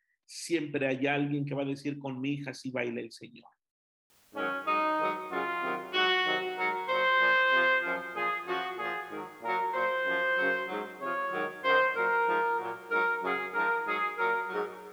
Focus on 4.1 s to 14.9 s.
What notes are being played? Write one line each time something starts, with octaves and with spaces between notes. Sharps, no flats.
G#2 D#3 F#3 C#4
G#2 F#3 D#4
G#2 D#3 F#3
F#2 C#3 F#3 F4
C3 D#3 F#3
G#2 F#3 F#4
C3 D#3 F#3
G#2 F#3 A#4
A#2 F#3 C5
A#2 F3
C3 F3
F#2 F3
A#2 F3 G#4
F#2 F3 F#4
A#2 F3 G#4
G#2 D#3 F#3
A#2 F#3 A#4
A#2 F#3 C5
F#2 F3
F#2 C#3 F#3
G#2 F#3
C3 F3 C#5
G#2 D#3 F#3
F#2 D#3 F#3 C5
A#2 F#3 A#4
G#2 F3
A#2 F#3
G#2 F#3 A#4
F#2 C#3 F#3 G#4
G#2 F3 A#4
G#2 F#3 G#4
A#2 F#3 A#4
G#2 F#3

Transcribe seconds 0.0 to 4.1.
Siempre hay alguien que va a decir con mi hija si baila el Señor.